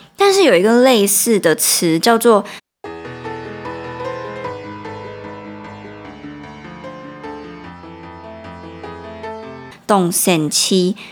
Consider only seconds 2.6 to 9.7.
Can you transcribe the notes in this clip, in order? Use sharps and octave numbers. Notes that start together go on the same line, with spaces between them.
E2 G#4
B2
E2 A4
G#3
E2 B4
B2
B4
E2 C5
G#3
C5
G#1 B4
G#2
G#1 A4
G#3
G#1
G#2
G#1
G#3
D2
D3
D2
F3
D2 C5
D3
D2 A4
F3
F2
E3
F2
A3
F2
E3
F2 G#4
A3
A3 A4
C3